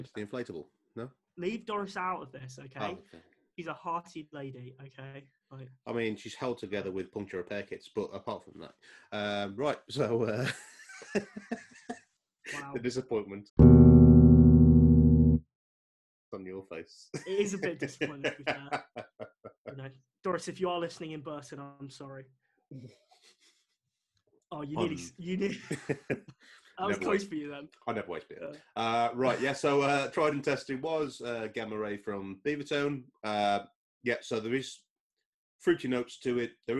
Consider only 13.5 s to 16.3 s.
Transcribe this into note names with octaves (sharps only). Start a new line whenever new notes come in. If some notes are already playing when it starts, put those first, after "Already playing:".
D#2 B2